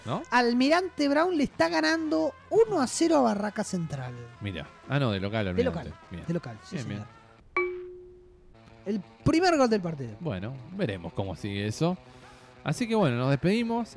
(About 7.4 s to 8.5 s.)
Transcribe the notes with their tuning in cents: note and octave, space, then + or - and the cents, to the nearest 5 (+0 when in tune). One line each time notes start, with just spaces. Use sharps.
F#4 -40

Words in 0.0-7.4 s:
¿no? Almirante Brown le está ganando 1 a 0 a Barraca Central. Mira. Ah, no, de local, De olvídate. local. De local, sí, Bien, señor.